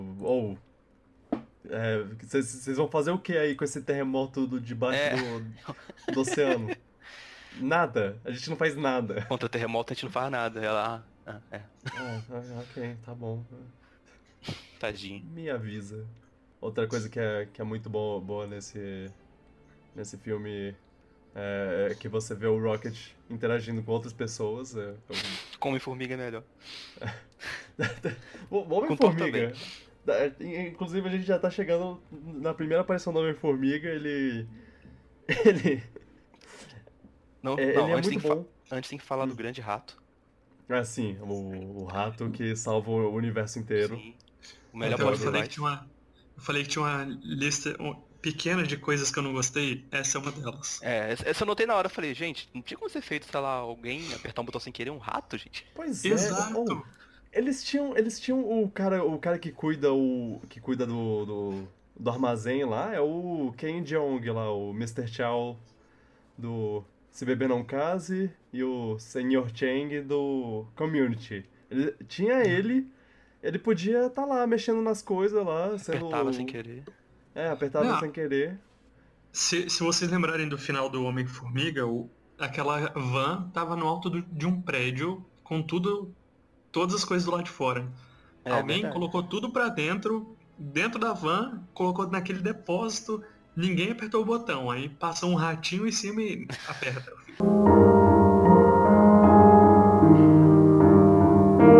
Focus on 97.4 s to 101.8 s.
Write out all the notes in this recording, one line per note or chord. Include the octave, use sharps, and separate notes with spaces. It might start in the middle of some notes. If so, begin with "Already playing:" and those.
Already playing: F3 G#3 G4
G2 A#4 A#5
G2
F3 A#4 A#5
G#3
G2 G#4 G#5
G2
D#3
G3
G2
G2
D#3 A#3 A#4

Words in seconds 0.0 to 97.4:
ou. Vocês vão fazer o que aí com esse terremoto do, debaixo É. do, do oceano? Nada. A gente não faz nada. Contra o terremoto a gente não faz nada. Ela. Ah, ah, é. Ah, ah, ok, tá bom. Tadinho. Me avisa. Outra coisa que é, que é muito boa, boa nesse, nesse filme é que você vê o Rocket interagindo com outras pessoas. É, Como formiga é melhor. o Com Homem-Formiga. da- Inclusive, a gente já tá chegando na primeira aparição do Homem-Formiga. Ele. Ele. Não, É, não ele é antes, tem que fa- bom. antes tem que falar do grande rato. Ah, sim, o, o rato que salva o universo inteiro. Sim. O melhor então, eu falei, que tinha uma, eu falei que tinha uma lista um, pequena de coisas que eu não gostei. Essa é uma delas. É, essa eu notei na hora, eu falei, gente, não tinha como ser feito, sei lá, alguém apertar um botão sem querer um rato, gente. Pois é. Exato. eles tinham, eles tinham o cara, o cara que cuida o que cuida do, do, do armazém lá, é o Ken Jeong lá, o Mr. Chow do Se Beber Não Case e o Sr. Chang do Community. Ele, tinha ele, ele podia estar lá mexendo nas coisas lá, sendo Apertava sem querer. É, apertava Não. sem querer. Se, se vocês lembrarem do final do Homem-Formiga, o- aquela van tava no alto do- de um prédio com tudo, todas as coisas do lado de fora. É, Alguém verdade. colocou tudo pra dentro, dentro da van, colocou naquele depósito, ninguém apertou o botão. Aí passa um ratinho em cima e aperta.